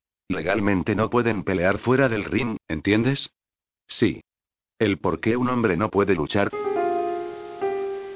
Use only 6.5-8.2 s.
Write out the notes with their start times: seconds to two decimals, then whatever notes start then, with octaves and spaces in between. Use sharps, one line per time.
6.53 G#4
6.64 G4
6.76 F4
7.61 G4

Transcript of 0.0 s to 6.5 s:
Legalmente no pueden pelear fuera del ring, ¿entiendes? Sí. El por qué un hombre no puede luchar